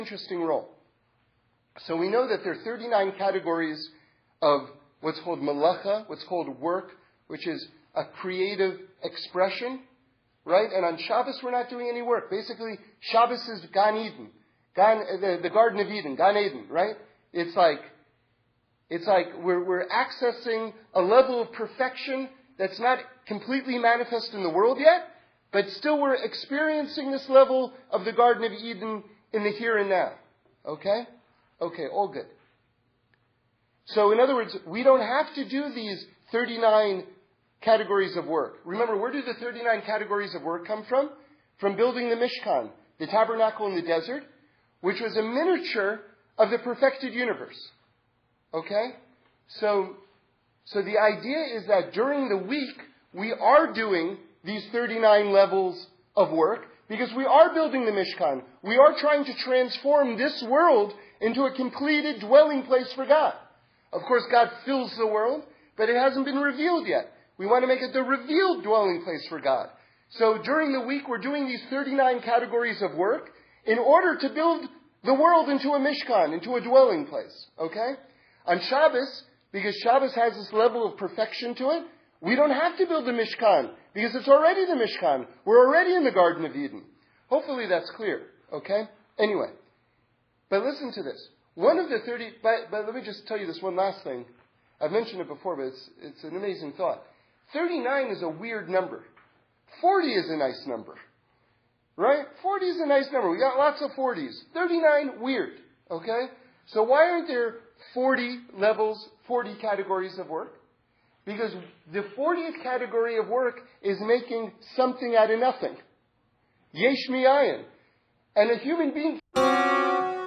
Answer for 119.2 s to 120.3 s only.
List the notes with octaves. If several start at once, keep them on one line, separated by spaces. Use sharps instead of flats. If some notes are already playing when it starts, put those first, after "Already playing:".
C4 C#4 F4 F#4 D6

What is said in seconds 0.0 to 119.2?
interesting role. So we know that there are 39 categories of what's called malacha, what's called work, which is a creative expression, right? And on Shabbos we're not doing any work. Basically, Shabbos is Gan Eden, Gan, the, the Garden of Eden, Gan Eden, right? It's like, it's like we're, we're accessing a level of perfection that's not completely manifest in the world yet, but still we're experiencing this level of the Garden of Eden in the here and now. Okay? Okay, all good. So in other words, we don't have to do these 39 categories of work. Remember, where do the 39 categories of work come from? From building the Mishkan, the tabernacle in the desert, which was a miniature of the perfected universe. Okay? So, so the idea is that during the week, we are doing these 39 levels of work because we are building the Mishkan. We are trying to transform this world into a completed dwelling place for God. Of course, God fills the world, but it hasn't been revealed yet. We want to make it the revealed dwelling place for God. So during the week, we're doing these 39 categories of work in order to build the world into a Mishkan, into a dwelling place. Okay? On Shabbos, because Shabbos has this level of perfection to it, we don't have to build the Mishkan because it's already the Mishkan. We're already in the Garden of Eden. Hopefully that's clear. Okay? Anyway. But listen to this. One of the 30, but, but let me just tell you this one last thing. I've mentioned it before, but it's, it's an amazing thought. 39 is a weird number. 40 is a nice number. Right? 40 is a nice number. We got lots of 40s. 39, weird. Okay? So why aren't there 40 levels, 40 categories of work? Because the 40th category of work is making something out of nothing. Yesh miyayin. And a human being